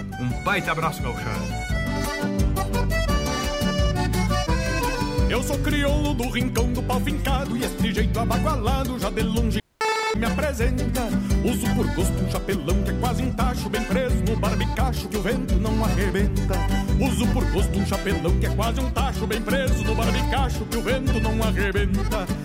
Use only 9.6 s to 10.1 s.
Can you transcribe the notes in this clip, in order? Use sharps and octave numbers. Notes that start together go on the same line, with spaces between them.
A4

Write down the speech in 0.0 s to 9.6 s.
Um baita abraço, gauchado. Eu sou crioulo do rincão do pau fincado E este jeito abagualado já de longe